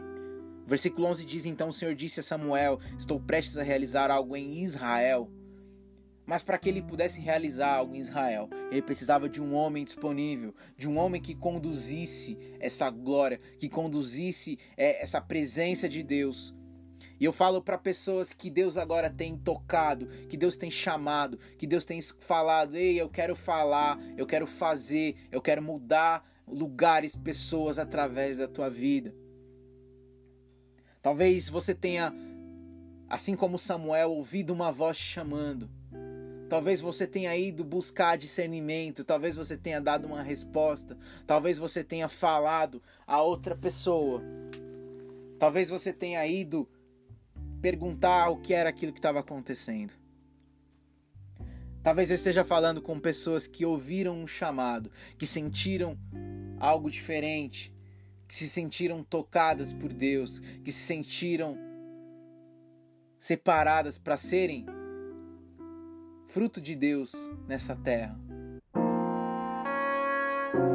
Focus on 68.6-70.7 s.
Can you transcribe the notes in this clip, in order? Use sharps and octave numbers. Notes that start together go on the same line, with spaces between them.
F3 A#3 C4 D#4
C#4
C3 F#3 C#4 F4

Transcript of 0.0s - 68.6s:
Versículo 11 diz: Então o Senhor disse a Samuel: Estou prestes a realizar algo em Israel. Mas para que ele pudesse realizar algo em Israel, ele precisava de um homem disponível, de um homem que conduzisse essa glória, que conduzisse é, essa presença de Deus. E eu falo para pessoas que Deus agora tem tocado, que Deus tem chamado, que Deus tem falado: ei, eu quero falar, eu quero fazer, eu quero mudar lugares, pessoas através da tua vida. Talvez você tenha, assim como Samuel, ouvido uma voz chamando. Talvez você tenha ido buscar discernimento, talvez você tenha dado uma resposta, talvez você tenha falado a outra pessoa. Talvez você tenha ido perguntar o que era aquilo que estava acontecendo. Talvez eu esteja falando com pessoas que ouviram um chamado, que sentiram algo diferente, que se sentiram tocadas por Deus, que se sentiram separadas para serem fruto de Deus nessa terra.